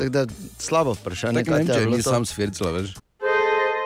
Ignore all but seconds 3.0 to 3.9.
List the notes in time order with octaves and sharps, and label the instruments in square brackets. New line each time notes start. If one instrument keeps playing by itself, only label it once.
[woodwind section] G#4 C5 [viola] A4 D#5